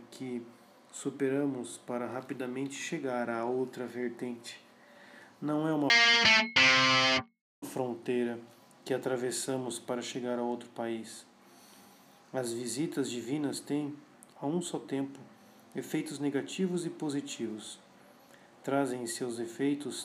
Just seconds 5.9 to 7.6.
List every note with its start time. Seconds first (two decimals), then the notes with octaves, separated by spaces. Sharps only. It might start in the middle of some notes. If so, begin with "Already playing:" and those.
Already playing: A#3
6.26 A3
6.57 C3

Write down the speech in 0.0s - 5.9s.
que superamos para rapidamente chegar à outra vertente. Não é uma